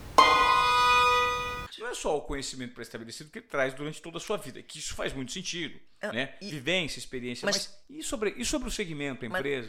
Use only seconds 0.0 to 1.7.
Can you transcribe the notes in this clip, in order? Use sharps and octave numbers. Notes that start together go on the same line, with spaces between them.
B4 C6 D#6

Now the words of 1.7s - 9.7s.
Não é só o conhecimento pré-estabelecido que ele traz durante toda a sua vida, que isso faz muito sentido. É, né? E, Vivência, experiência, mas, mas, e, sobre, e sobre o segmento, a empresa?